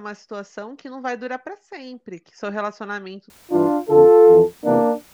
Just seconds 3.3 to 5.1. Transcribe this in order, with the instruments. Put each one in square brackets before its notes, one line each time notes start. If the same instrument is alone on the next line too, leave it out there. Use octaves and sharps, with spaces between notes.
[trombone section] G2 E3 D4 F4
F2 D3 F4 A4
F2 E3
E2 C3 E3 A#3 D4